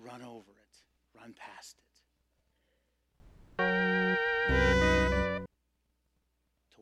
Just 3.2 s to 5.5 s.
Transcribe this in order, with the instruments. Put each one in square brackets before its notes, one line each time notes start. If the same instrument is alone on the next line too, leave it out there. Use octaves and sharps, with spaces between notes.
[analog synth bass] F#3 [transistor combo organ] A#4 G5
[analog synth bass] C2 [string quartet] F#2 B4
[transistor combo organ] D#4
D5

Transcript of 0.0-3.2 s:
run over it, run past it